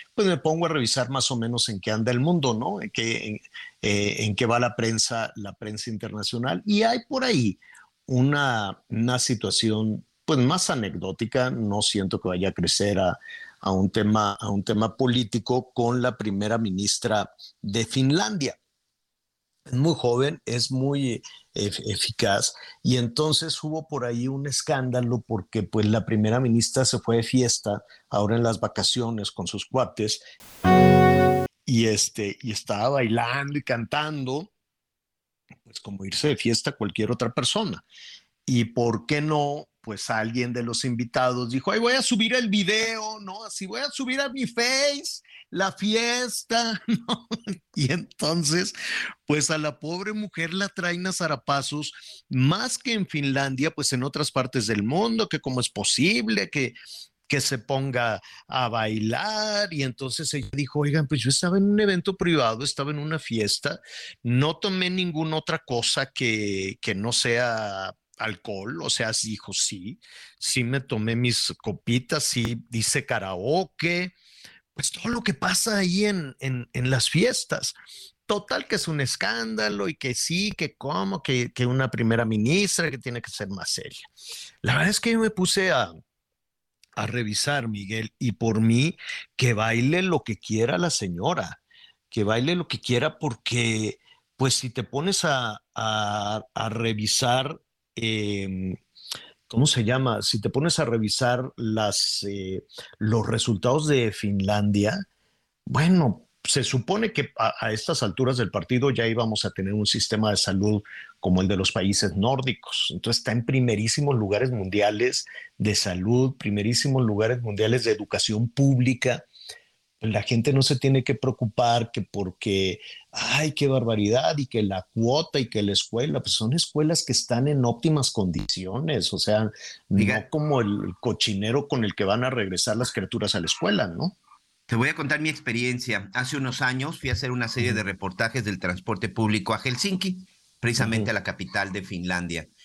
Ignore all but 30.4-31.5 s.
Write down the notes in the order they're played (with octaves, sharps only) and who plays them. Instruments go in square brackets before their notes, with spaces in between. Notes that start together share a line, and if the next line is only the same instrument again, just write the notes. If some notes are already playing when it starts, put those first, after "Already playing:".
[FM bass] F#2 [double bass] C#3 B3 [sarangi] F#4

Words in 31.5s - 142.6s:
y, este, y estaba bailando y cantando, pues como irse de fiesta cualquier otra persona. Y por qué no, pues alguien de los invitados dijo, ay, voy a subir el video, ¿no? Así voy a subir a mi face la fiesta, ¿no? Y entonces, pues a la pobre mujer la traen a zarapazos, más que en Finlandia, pues en otras partes del mundo, que cómo es posible que que se ponga a bailar y entonces ella dijo, oigan, pues yo estaba en un evento privado, estaba en una fiesta, no tomé ninguna otra cosa que, que no sea alcohol, o sea, dijo, sí, sí me tomé mis copitas, sí dice karaoke, pues todo lo que pasa ahí en, en, las fiestas. Total que es un escándalo y que sí, que cómo, que, que una primera ministra que tiene que ser más seria. La verdad es que yo me puse a, a revisar, Miguel, y por mí que baile lo que quiera la señora, que baile lo que quiera porque, pues si te pones a, a, revisar, em, ¿cómo se llama? Si te pones a revisar las, eh, los resultados de Finlandia, bueno, se supone que a, estas alturas del partido ya íbamos a tener un sistema de salud como el de los países nórdicos. Entonces está en primerísimos lugares mundiales de salud, primerísimos lugares mundiales de educación pública. La gente no se tiene que preocupar que porque, ay, qué barbaridad, y que la cuota y que la escuela, pues son escuelas que están en óptimas condiciones, o sea, no como el cochinero con el que van a regresar las criaturas a la escuela, ¿no? Te voy a contar mi experiencia. Hace unos años fui a hacer una serie de reportajes del transporte público a Helsinki, precisamente a la capital de Finlandia.